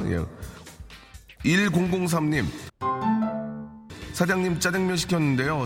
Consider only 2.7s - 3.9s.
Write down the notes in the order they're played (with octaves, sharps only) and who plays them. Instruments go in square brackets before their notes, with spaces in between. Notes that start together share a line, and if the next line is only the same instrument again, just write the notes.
[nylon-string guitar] C3 [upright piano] C6
[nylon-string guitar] A3 [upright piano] A5
[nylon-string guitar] D2 [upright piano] E5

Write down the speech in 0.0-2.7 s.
예. 1003님,